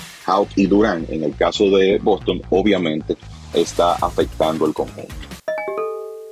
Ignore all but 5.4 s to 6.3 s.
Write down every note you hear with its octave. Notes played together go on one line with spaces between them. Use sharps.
D#5
G#5
G4
A4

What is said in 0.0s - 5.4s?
Houck y Durán en el caso de Boston, obviamente está afectando el conjunto.